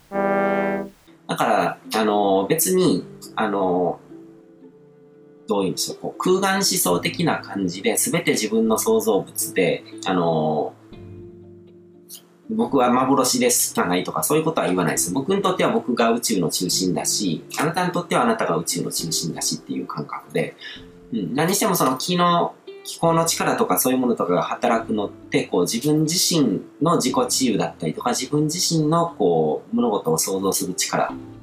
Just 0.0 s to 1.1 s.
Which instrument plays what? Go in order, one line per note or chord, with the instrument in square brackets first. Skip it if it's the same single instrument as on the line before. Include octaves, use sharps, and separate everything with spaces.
[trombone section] E2 G3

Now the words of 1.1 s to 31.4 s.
だから、あの、別に、あの、どういうんでしょう、こう空間思想的な感じで、全て自分の創造物で、あの、僕は幻ですかないとかそういうことは言わないです。僕にとっては僕が宇宙の中心だし、あなたにとってはあなたが宇宙の中心だしっていう感覚で、うん、何してもその気の、気候の力とかそういうものとかが働くのって、こう自分自身の自己治癒だったりとか、自分自身のこう物事を想像する力、